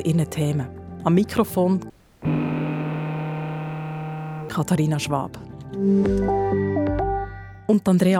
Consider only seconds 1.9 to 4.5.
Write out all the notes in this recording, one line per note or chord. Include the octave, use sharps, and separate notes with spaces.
D#3 B3 D4